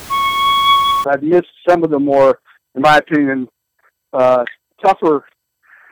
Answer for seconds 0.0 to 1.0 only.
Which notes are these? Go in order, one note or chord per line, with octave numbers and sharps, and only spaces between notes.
C#6